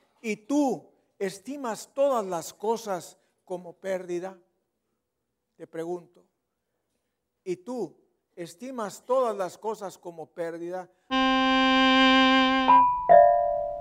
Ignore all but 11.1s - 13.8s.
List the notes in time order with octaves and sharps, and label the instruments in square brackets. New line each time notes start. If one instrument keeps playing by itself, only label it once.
[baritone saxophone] C4
[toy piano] A5 B5
D5 E5 F5